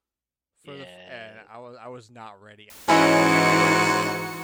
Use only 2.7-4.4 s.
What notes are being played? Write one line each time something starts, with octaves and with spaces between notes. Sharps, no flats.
G#2 E3 C#4 E4 F#4 D#5 C#7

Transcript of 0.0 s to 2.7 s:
for the and Yeah. I was I was not ready.